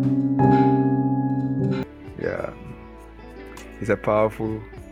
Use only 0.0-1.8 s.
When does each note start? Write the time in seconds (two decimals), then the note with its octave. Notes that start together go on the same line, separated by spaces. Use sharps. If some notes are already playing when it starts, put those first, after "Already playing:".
Already playing: C3 G3 C#4
0.39 C3 G3 A#3 C#4 G#5
1.59 C3 G3 C4